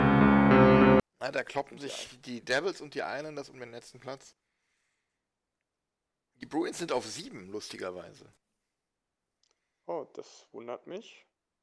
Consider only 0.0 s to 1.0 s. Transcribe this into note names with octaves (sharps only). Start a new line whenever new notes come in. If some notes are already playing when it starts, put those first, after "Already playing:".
Already playing: C#2 C3
C#2
C3
C3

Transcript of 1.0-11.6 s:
Na, da kloppen sich die Devils und die Islanders um den letzten Platz. Die Bruins sind auf sieben, lustigerweise. Oh, das wundert mich.